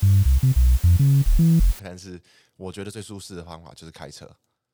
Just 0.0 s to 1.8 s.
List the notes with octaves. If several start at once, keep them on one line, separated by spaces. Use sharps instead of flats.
G2
C2
C3
B1
F2
C#3
D1
E3
F1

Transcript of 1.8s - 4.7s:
但是我觉得最舒适的方法就是开车。